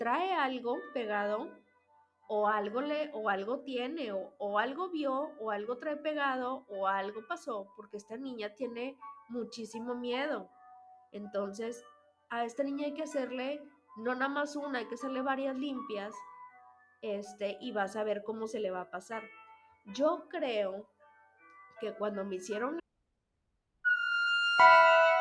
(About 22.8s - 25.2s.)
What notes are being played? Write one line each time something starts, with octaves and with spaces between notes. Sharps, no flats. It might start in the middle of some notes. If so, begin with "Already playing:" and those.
F6
E5 F#5 B5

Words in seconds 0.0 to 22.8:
trae algo pegado, o algo le, o algo tiene, o, o algo vio, o algo trae pegado, o algo pasó, porque esta niña tiene muchísimo miedo. Entonces, a esta niña hay que hacerle no nada más una, hay que hacerle varias limpias, este, y vas a ver cómo se le va a pasar. Yo creo que cuando me hicieron